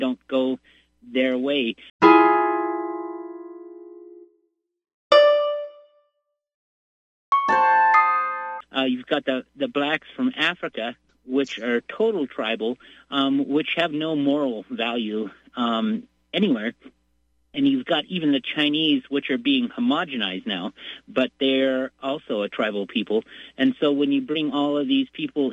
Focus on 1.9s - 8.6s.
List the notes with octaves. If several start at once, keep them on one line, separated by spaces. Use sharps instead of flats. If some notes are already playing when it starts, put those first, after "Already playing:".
E4 F4 G#4 G#5 C6
D5
C#6
C5 F#5 A5
D#6 C7